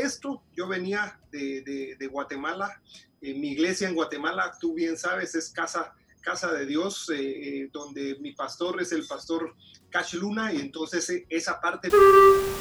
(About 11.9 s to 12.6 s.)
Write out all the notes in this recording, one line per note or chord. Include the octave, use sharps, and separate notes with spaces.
G#4
G4
G4